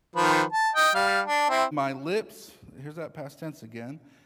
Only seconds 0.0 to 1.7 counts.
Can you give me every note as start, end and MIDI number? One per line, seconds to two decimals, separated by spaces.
0.16 0.43 51
0.16 0.43 53
0.16 0.43 71
0.53 0.70 81
0.75 0.90 75
0.75 0.90 79
0.95 1.21 55
0.95 1.21 77
1.26 1.46 62
1.50 1.64 60
1.50 1.64 64